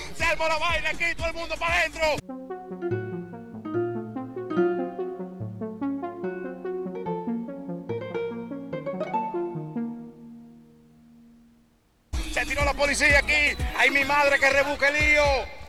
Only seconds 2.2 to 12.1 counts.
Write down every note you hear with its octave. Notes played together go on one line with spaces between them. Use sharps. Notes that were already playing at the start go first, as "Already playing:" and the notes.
Already playing: F#3
C4
F#4
F#3
F4
A2 F#4
F3
A#3
A2
D#4
A#2 F4
A3
C4
F#4
D#4
F#3 F4
C4
F#4
F#3
A2
A3
C#4
F4
F#3 F#4
C4
F#4
F#3
A#4
F3 A4
A#3
C#4
F3
A2 A#4
C5
F3 A#4
A#3
C#4
D#3 C5
C#5
F#3
D#5
F#5
A#3 A5
F4
D#3
A#3